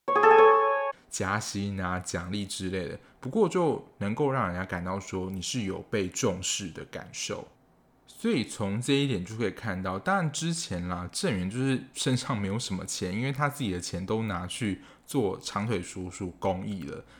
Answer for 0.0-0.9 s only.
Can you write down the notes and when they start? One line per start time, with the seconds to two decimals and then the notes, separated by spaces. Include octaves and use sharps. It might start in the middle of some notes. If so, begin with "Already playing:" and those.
0.08 C#5
0.15 G#4
0.23 A4
0.31 G#5
0.38 C#5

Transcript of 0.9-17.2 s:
加薪啊、奖励之类的，不过就能够让人家感到说你是有被重视的感受。所以从这一点就可以看到，当然之前啦，郑源就是身上没有什么钱，因为他自己的钱都拿去做长腿叔叔公益了。